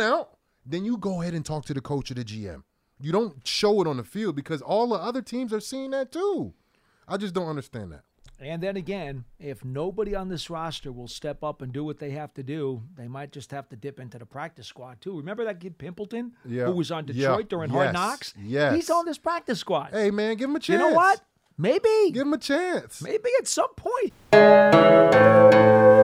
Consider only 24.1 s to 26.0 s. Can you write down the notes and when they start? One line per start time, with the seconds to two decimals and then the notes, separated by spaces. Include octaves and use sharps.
24.33 G#3 E5
24.38 D5
24.72 E3 C#5
25.12 A2 C5
25.25 C#5
25.36 C5
25.52 A2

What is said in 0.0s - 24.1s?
out, then you go ahead and talk to the coach or the GM. You don't show it on the field because all the other teams are seeing that too. I just don't understand that. And then again, if nobody on this roster will step up and do what they have to do, they might just have to dip into the practice squad too. Remember that kid Pimpleton Yeah. who was on Yeah. Detroit during Hard Knocks? Yes. He's on this practice squad. Hey, man, give him a chance. You know what? Maybe. Give him a chance. Maybe at some point